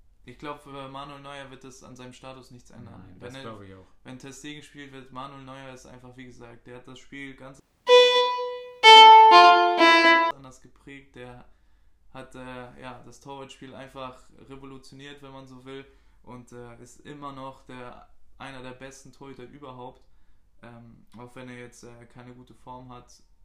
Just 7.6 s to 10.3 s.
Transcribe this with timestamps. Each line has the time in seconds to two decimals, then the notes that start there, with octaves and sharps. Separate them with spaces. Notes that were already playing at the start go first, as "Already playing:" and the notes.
7.88 B4
8.84 A4
9.31 F4
9.78 E4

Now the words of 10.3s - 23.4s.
anders geprägt, der hat äh, ja, das Torwartspiel einfach revolutioniert, wenn man so will und äh, ist immer noch der, einer der besten Torhüter überhaupt. Ähm, auch wenn er jetzt äh, keine gute Form hat,